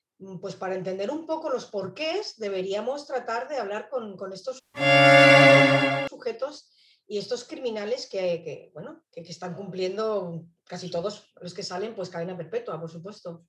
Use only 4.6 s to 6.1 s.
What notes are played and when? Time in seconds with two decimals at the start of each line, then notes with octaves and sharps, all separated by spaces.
4.79 C#3 D4 C#5 F5